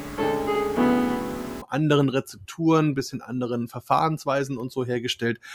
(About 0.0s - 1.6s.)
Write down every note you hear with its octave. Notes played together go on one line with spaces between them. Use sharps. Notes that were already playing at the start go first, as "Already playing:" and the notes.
Already playing: D2 D3 G#3 C#4
D2 D3 G#3 C#4 A4
G#4
D2 C#3 F#3 A3 B3 E4